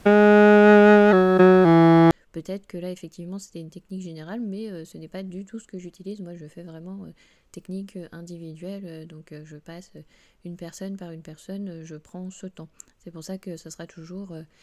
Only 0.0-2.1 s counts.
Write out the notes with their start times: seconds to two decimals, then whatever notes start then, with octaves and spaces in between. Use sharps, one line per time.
0.06 G#3
1.12 F#3
1.39 F#3
1.65 E3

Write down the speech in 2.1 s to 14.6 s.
Peut-être que là, effectivement, c'était une technique générale, mais ce n'est pas du tout ce que j'utilise. Moi, je fais vraiment technique individuelle, donc je passe une personne par une personne, je prends ce temps. C'est pour ça que ce sera toujours